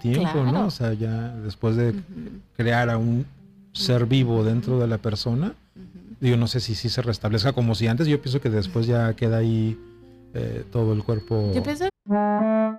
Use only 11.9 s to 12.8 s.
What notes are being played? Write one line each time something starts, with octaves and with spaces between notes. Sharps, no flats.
G#3
A3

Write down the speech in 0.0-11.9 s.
tiempo no o sea ya después de crear a un ser vivo dentro de la persona digo no sé si sí se restablezca como si antes yo pienso que después ya queda ahí eh, todo el cuerpo yo pienso